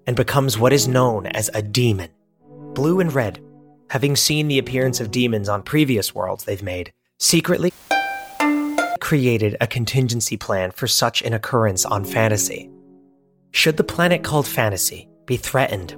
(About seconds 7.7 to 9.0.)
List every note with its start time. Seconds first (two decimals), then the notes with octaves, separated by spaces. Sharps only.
7.91 G5
8.40 D4
8.78 F5